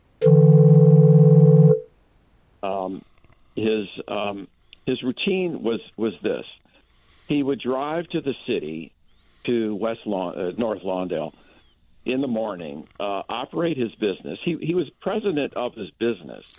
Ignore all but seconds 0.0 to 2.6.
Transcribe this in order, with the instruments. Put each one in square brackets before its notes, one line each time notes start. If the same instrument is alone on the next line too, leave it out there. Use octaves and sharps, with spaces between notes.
[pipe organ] D3 E3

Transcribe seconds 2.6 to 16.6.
Um, his um, his routine was was this: he would drive to the city to West Lawn, uh, North Lawndale in the morning, uh, operate his business. He he was president of his business.